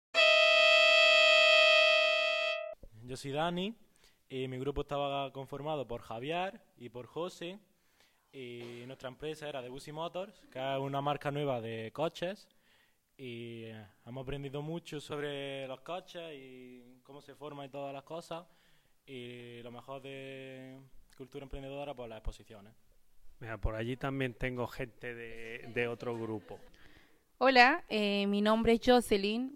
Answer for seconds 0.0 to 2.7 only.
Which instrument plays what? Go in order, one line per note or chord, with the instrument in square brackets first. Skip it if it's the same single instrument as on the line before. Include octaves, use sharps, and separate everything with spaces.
[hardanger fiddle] D#5 E5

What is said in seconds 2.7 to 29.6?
Yo soy Dani y mi grupo estaba conformado por Javier y por José y nuestra empresa era Debussy Motors, que es una marca nueva de coches y eh, hemos aprendido mucho sobre los coches y cómo se forman y todas las cosas y lo mejor de cultura emprendedora pues las exposiciones. Venga, por allí también tengo gente de, de otro grupo. Hola, eh, mi nombre es Jocelyn.